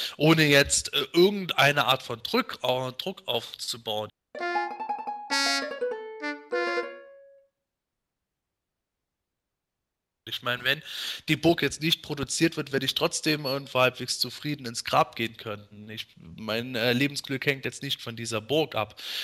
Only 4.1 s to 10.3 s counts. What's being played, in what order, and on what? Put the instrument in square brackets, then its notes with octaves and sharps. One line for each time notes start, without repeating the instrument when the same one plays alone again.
[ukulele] D5
[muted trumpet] F4 [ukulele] F5
[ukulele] G#5
G#5
A5
G#5
A5
G#5
[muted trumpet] C#4 [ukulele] A5
[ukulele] F5
D5
C#5
B4
A4
[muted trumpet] D4
[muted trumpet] F4 [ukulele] B4
[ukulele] C#5
B4
C#5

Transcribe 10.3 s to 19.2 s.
Ich meine, wenn die Burg jetzt nicht produziert wird, werde ich trotzdem irgendwo halbwegs zufrieden ins Grab gehen können. Ich, mein äh, Lebensglück hängt jetzt nicht von dieser Burg ab.